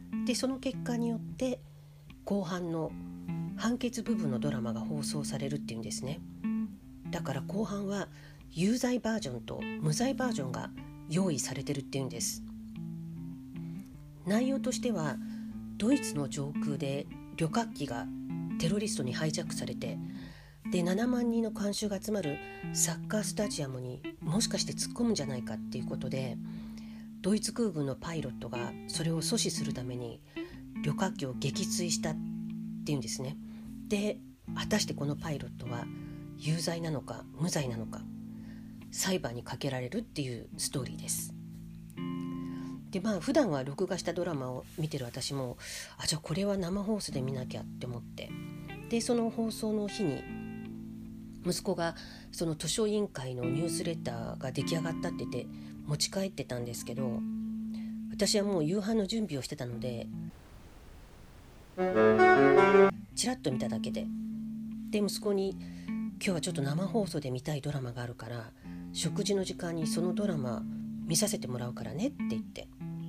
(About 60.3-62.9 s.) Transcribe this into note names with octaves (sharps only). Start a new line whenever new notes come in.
F#3
A2
F#4
C#3
G3
G3